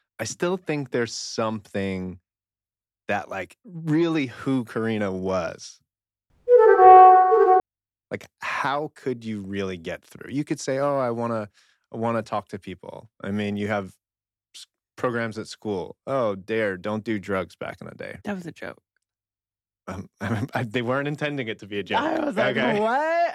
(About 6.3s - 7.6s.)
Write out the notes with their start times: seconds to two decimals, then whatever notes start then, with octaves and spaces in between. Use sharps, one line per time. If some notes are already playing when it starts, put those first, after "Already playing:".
6.48 B4
6.56 A4
6.66 G4
6.76 F#4
7.30 A4
7.37 G4
7.44 F#4